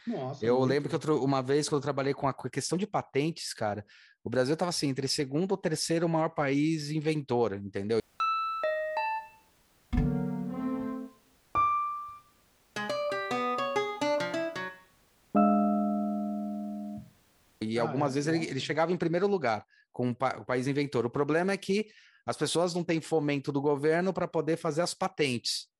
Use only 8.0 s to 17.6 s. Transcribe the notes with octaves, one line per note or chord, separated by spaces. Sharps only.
E6
D#5
A5
D3 F#3 A#3 B3
A3 C4
D6
G#3
D5
G4
B3
C#5
G#4
D4
F3
E4
F#3
G#3 D4 D#5 F5 E6